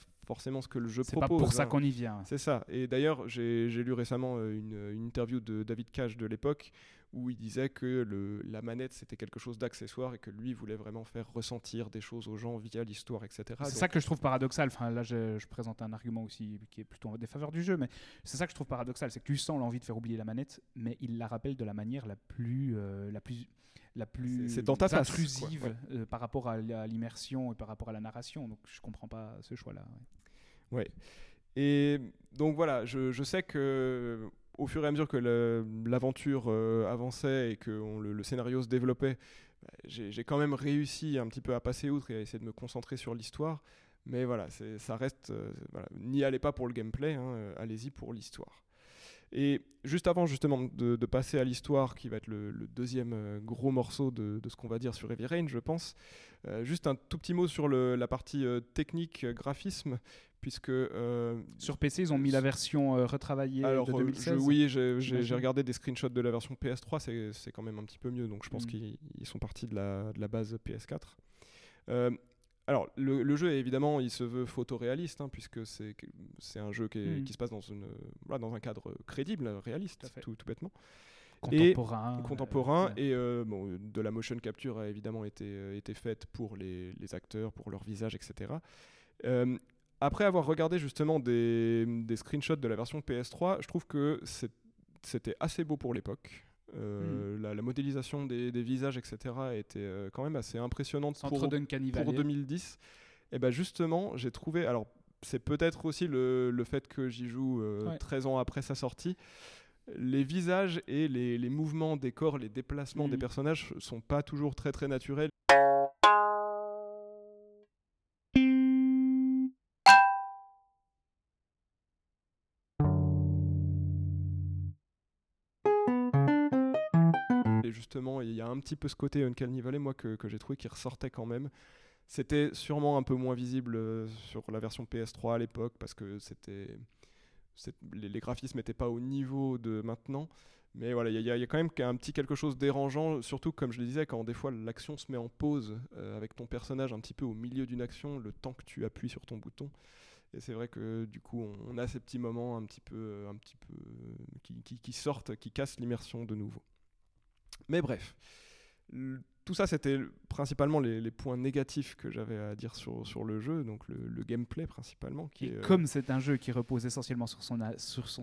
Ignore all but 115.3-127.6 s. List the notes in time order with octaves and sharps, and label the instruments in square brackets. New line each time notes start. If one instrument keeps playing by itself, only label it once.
[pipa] C#3
G#3
[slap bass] C4
[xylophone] G5 B5 G6 E7
[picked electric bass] F#2 D3
[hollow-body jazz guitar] G#4
B3
C#3
D4
C4
D#5
E3
G5
B3
A2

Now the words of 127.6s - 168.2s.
Et justement, il y a un petit peu ce côté Uncanny Valley, moi, que, que j'ai trouvé qui ressortait quand même. C'était sûrement un peu moins visible euh, sur la version PS3 à l'époque parce que c'était. Les, graphismes n'étaient pas au niveau de maintenant. Mais voilà, il y, a- quand même un petit quelque chose dérangeant, surtout comme je le disais, quand des fois l'action se met en pause euh, avec ton personnage un petit peu au milieu d'une action, le temps que tu appuies sur ton bouton. Et c'est vrai que du coup, on, a ces petits moments un petit peu, un petit peu euh, qui, sortent, qui cassent l'immersion de nouveau. Mais bref, tout ça, c'était principalement les, les points négatifs que j'avais à dire sur, sur le jeu, donc le, le gameplay principalement. Qui Et est, euh, comme c'est un jeu qui repose essentiellement sur son, sur son